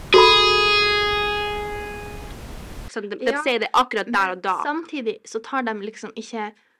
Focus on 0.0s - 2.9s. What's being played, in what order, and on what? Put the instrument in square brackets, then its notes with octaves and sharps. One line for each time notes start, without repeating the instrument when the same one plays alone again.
[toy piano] F#4 A4 B5 [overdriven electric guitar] G#4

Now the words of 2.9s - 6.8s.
Sånn, de, de Ja. sier det akkurat der og da. Samtidig så tar de liksom ikke